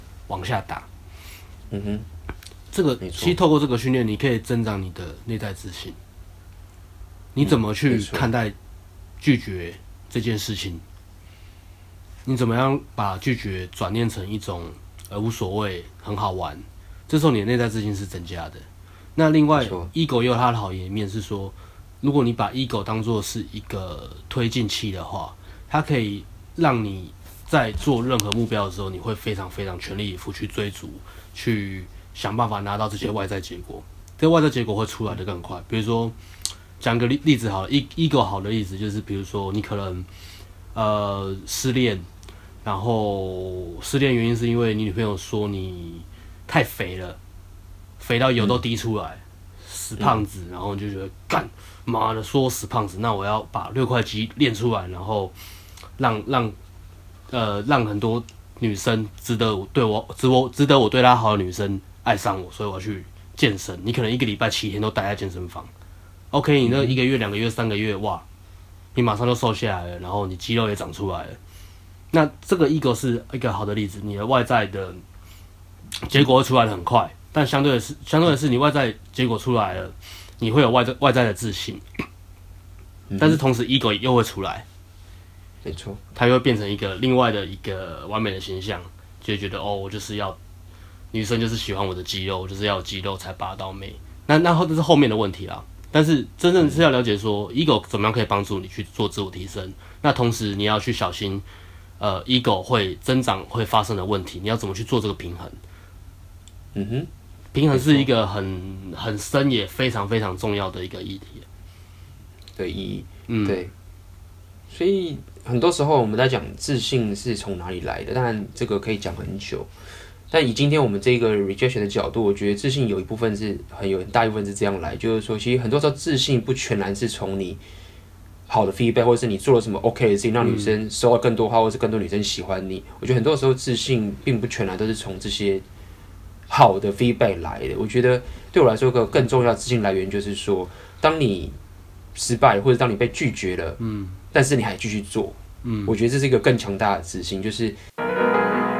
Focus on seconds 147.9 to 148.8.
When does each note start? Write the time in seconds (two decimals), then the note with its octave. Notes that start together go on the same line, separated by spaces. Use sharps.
147.98 B1 A#4
148.09 B4
148.16 B2 G#3 B3 A#4
148.34 B1 G#4
148.52 B2 G#3 B3